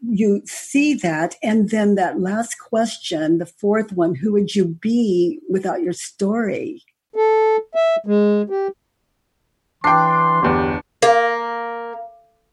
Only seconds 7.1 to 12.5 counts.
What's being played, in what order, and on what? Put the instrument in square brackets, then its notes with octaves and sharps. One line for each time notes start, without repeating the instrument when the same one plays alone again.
[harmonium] A4
E5
G#3
G4
[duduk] E3 [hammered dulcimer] D4 [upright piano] G5 C7 [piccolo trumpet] C6
[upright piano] G1 E2 [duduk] G4
[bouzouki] A#3